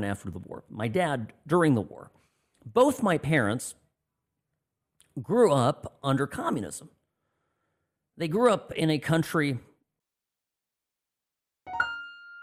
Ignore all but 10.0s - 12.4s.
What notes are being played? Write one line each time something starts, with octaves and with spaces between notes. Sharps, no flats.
F#5
A#5
F6